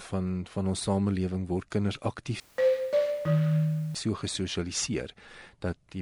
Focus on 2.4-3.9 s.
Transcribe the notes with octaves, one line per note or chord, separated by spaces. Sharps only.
C5
D5
D#3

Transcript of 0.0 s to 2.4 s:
van van ons samelewing word kinders aktief